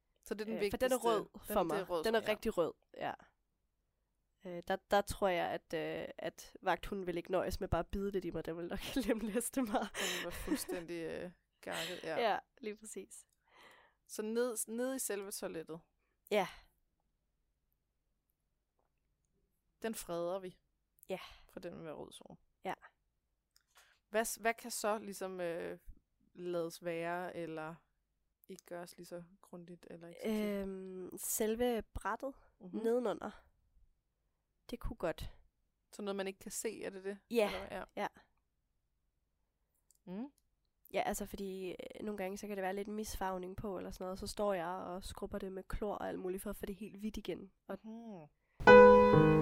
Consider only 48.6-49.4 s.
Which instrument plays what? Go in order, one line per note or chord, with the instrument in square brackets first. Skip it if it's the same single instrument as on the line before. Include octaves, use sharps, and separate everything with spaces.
[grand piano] G#3 B4
D#3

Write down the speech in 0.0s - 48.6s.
Så det er den Øh, vigtigste. For den er rød for den, mig. er rød, den er ja. rigtig rød, ja. Øh, der, der tror jeg, at, øh, at vagthunden vil ikke nøjes med bare at bide lidt i mig. Den vil nok lemlæste mig. Den var fuldstændig øh, gakket, ja. Ja. ja, lige præcis. Så ned, ned i selve toilettet, Ja, den freder vi. Ja. For den være rød zone. Ja. Hvad, hvad kan så ligesom øh, lades være, eller ikke gøres lige så grundigt, eller ikke så øhm, selve brættet Mhm. mm. nedenunder, det kunne godt. Så noget, man ikke kan se, er det det? Ja, Eller ja. ja. Mm. Ja, altså fordi øh, nogle gange, så kan det være lidt misfarvning på eller sådan noget, så står jeg og skrubber det med klor og alt muligt for at få det helt hvidt igen. Og, Mm.